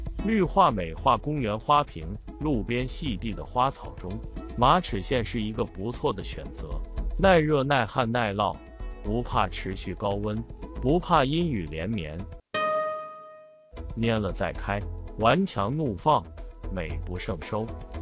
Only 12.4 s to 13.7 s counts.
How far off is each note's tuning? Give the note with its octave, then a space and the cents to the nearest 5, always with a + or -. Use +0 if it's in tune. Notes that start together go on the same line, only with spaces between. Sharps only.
D#5 +0